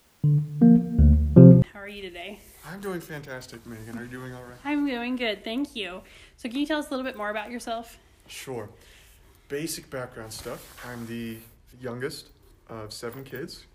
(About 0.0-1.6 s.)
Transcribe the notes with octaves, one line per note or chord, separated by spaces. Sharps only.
D3
F3 A#3
D2
C3 F3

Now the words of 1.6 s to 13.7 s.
How are you today? I'm doing fantastic, Megan. Are you doing all right? I'm doing good, thank you. So, can you tell us a little bit more about yourself? Sure. Basic background stuff. I'm the youngest of seven kids.